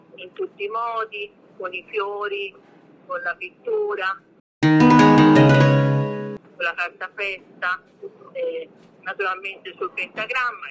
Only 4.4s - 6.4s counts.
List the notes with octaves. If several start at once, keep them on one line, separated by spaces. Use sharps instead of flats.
D#3
B3
B4
G#3 C#5
D#3
C#3 D#5
B4
C#3
C#5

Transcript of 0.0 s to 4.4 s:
in tutti i modi, con i fiori, con la pittura,